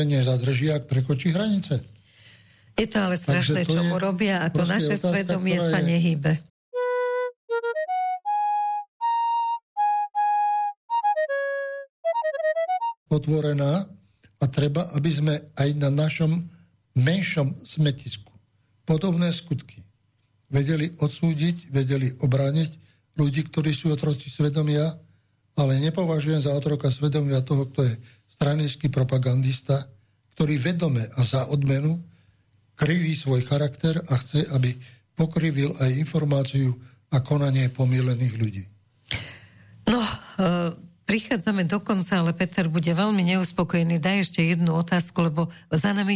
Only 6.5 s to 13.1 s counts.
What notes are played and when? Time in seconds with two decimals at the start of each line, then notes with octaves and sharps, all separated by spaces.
6.74 B4
7.50 A#4
7.62 A#4
7.75 D#5
7.88 F#5
8.25 G#5
9.01 A#5
9.77 G#5
10.15 G#5
10.90 A#5
11.03 G#5
11.16 D#5
11.28 C#5
12.05 E5
12.14 A#5
12.23 D#5
12.33 C#5
12.38 E5
12.42 D#5
12.55 E5
12.68 F#5
12.80 A#5